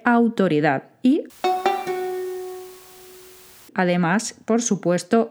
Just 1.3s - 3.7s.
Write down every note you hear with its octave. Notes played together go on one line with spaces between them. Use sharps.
F#4
G4
F#4